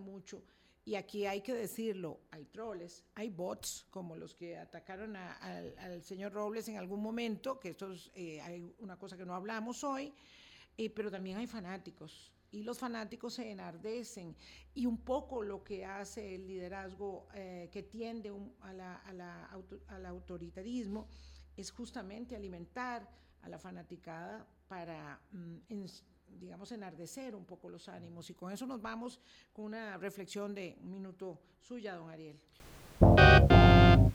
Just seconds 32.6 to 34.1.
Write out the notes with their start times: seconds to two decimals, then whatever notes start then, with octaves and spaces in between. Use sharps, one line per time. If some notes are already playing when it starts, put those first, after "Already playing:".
33.01 G#1 F2 A2
33.18 G1 C#2 F#4 G4 D#5
33.50 G#1 F#2 C3 F3